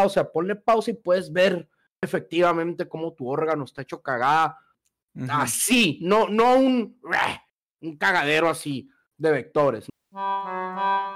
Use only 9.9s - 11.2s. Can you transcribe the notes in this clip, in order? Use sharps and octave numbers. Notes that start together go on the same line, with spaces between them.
G3
F#3
G3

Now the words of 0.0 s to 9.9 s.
O sea, ponle pausa y puedes ver efectivamente cómo tu órgano está hecho cagada. Así, no, no un, un cagadero así de vectores.